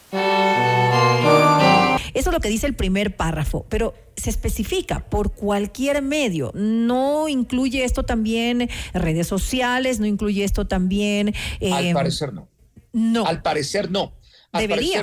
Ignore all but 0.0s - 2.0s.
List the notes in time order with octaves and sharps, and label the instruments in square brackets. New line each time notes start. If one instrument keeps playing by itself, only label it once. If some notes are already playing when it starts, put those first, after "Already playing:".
[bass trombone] G3 [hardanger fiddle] F#4 A4
[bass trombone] B2
[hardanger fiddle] A#3 C6
[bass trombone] D#3 [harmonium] D4 [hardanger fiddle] D6
[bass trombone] G#1 [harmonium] F#3 [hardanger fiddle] C4 G4